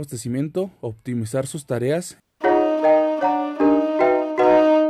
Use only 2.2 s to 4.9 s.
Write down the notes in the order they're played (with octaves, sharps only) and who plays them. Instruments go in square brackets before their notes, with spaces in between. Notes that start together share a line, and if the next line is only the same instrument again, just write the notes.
[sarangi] D#4 [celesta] F4 G#4 C#5 F#5
[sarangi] D#4 [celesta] A#4 D#5 G5
[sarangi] D4 [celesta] C#5 F#5 A#5
[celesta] D4 G4 A#4 [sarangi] D#4
[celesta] F#4 B4 E5 G5
[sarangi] D#4 [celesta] F#4 B4 D#5 F#5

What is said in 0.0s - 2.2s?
abastecimiento optimizar sus tareas